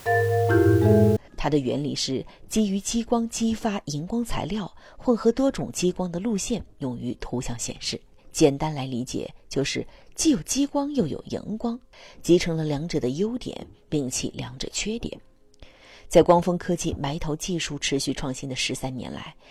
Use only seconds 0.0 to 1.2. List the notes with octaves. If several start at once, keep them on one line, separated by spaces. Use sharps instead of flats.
G#2 A#4 F5 A6
F#2 A2 E4 F4 G4 G6
G#3 G#4 A4 E5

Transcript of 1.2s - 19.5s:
它的原理是基于激光激发荧光材料，混合多种激光的路线，用于图像显示。简单来理解，就是既有激光又有荧光，集成了两者的优点，摒弃两者缺点。在光峰科技埋头技术、持续创新的十三年来，